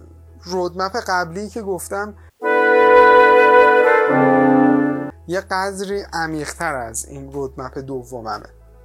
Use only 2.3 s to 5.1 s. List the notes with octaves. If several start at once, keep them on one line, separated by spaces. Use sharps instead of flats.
B3 D4 E4 A4 B4
A4 A#4 C5 D5
F2 C#3 C4 D4